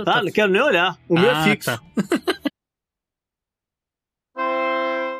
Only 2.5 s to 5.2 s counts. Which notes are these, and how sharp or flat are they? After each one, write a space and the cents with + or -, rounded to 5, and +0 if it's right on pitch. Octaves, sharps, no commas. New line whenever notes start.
C4 +0 E4 +30 C5 +0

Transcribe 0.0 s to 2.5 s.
ou Tá, não quero nem olhar. O meu Ah, é fixo. tá.